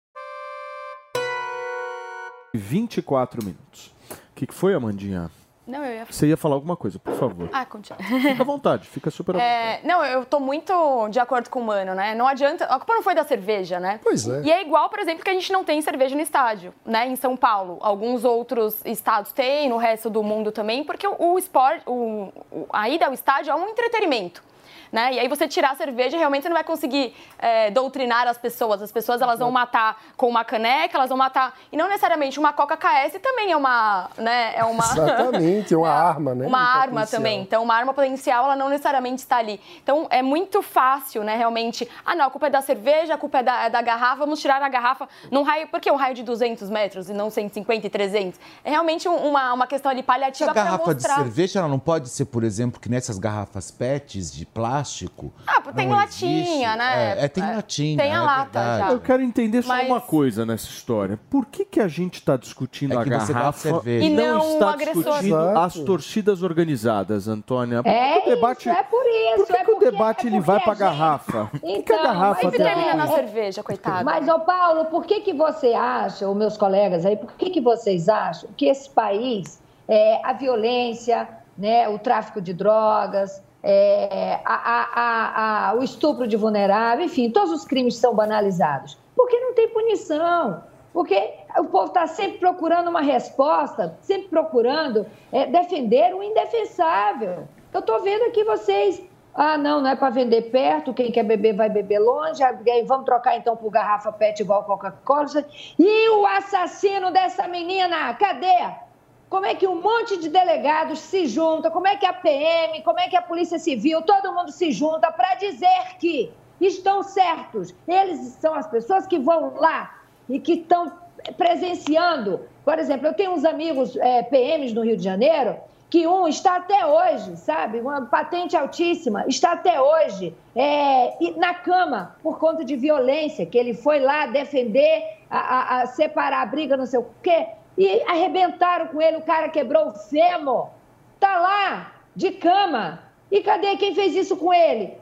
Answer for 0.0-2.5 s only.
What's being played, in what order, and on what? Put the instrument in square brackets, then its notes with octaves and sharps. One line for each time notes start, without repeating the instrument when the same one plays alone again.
[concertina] C5 D5
[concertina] F#4 A#4 F#6 [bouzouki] B4